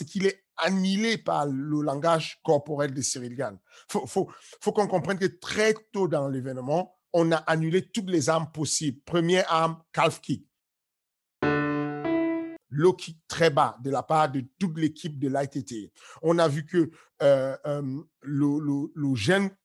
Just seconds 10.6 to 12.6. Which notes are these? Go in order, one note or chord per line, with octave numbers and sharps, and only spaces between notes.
D3
E4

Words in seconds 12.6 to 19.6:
Low kick très bas de la part de toute l'équipe de l'ITT. On a vu que euh, euh, le, jeune